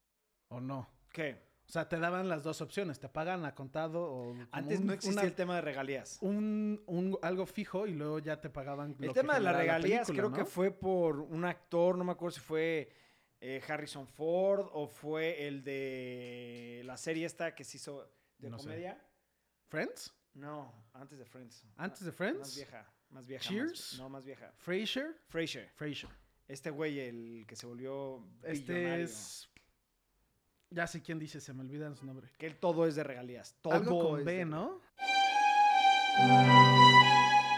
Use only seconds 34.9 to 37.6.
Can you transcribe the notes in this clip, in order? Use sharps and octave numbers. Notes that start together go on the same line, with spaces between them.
G5
G#5
G5
C3 G3 B3 G5
B5
B5
G#5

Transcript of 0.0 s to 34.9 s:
¿O no? ¿Qué? O sea, te daban las dos opciones, te pagan a contado o Antes un- no existía una- el tema de regalías. un, un- algo fijo y luego ya te pagaban El lo que tema de las la regalías película, creo ¿no? que fue por un actor, no me acuerdo si fue eh, Harrison Ford o fue el de la serie esta que se hizo de No sé. comedia. Friends, No, antes de Friends. antes de Más Friends, vieja, más vieja. Cheers. más- no, más vieja. Frasier, Frasier. Frasier. Este güey, el que se volvió Este es ya sé quién dice, se me olvida su nombre. Que él todo es de regalías. Todo Algo con es B, de- ¿no?